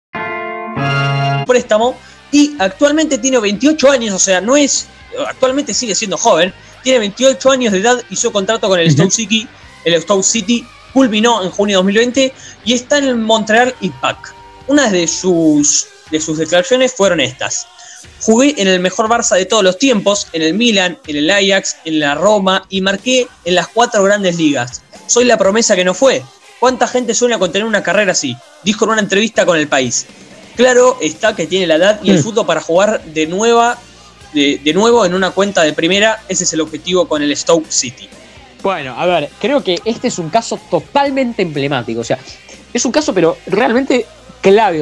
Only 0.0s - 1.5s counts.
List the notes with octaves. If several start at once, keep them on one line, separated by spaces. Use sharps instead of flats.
A3 F4
C#3 A3 G#4 F5 F6